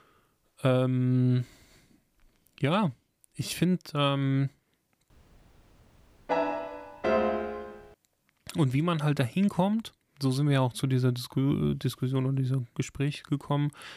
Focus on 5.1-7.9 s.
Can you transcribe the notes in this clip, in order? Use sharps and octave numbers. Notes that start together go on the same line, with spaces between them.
D4 B4 E5 G#5 A#5
D2 G#3 F4 C5 E5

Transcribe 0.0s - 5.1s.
Ähm, ja, ich finde, ähm,